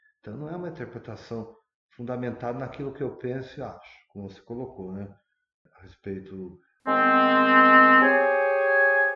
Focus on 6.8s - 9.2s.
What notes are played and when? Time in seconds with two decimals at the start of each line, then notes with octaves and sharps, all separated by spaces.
6.86 D#3 G#3 B3 C4
8.01 G4 G#4 C5 C#5 G#5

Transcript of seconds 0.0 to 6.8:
Então não é uma interpretação fundamentada naquilo que eu penso e acho, como você colocou, né, a respeito